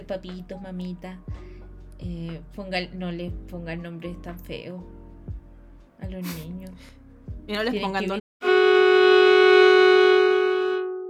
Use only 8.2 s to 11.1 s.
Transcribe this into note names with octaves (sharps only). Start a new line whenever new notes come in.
F#4 G#4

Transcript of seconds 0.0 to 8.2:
papitos, mamitas eh, no les pongan nombres tan feos a los niños. Y no les pongan dos